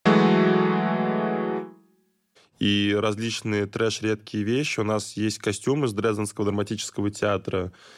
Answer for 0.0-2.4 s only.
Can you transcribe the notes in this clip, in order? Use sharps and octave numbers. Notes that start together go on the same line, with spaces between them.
E3 F#3 G#3 A3 F#4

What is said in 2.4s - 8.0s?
и различные трэш-редкие вещи. У нас есть костюм из Дрезденского драматического театра,